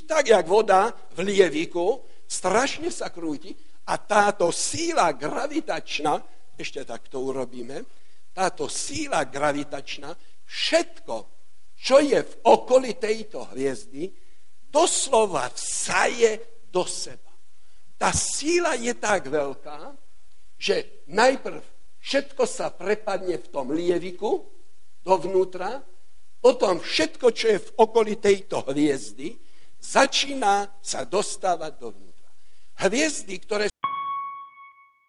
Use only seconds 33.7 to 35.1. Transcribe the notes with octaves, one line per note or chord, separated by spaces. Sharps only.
C#6